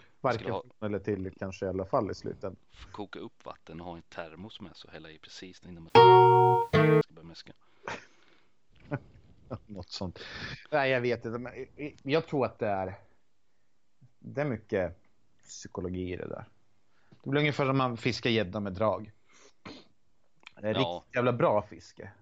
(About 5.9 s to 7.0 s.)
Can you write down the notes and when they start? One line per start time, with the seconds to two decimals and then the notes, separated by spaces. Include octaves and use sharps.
5.95 B2 F#4 A#4
6.73 D#3 A3